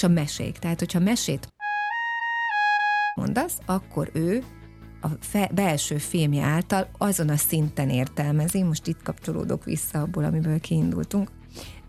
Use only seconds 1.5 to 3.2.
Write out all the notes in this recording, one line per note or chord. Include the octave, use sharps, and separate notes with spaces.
G#5
A#5
A#5
G#5
G#5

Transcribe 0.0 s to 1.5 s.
a mesék. Tehát, hogyha mesét